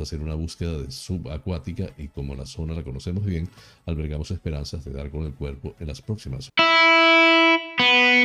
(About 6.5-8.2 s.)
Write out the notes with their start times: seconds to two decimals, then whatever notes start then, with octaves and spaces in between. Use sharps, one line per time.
6.59 E4
7.80 B3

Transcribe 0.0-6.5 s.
a hacer una búsqueda de subacuática y como la zona la conocemos bien, albergamos esperanzas de dar con el cuerpo en las próximas